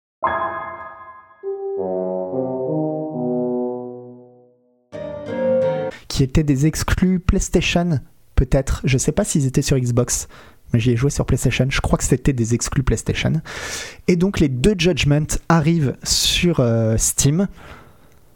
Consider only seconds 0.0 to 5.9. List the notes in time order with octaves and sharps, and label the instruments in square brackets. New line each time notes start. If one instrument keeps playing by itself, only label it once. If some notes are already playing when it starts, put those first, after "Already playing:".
[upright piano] E5 C6 D#6 G#6
[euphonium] G4
F#2
C3
D#3
B2
[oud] D#2 D4 D#5
F#3 A#3 C4
D#3 A3 B3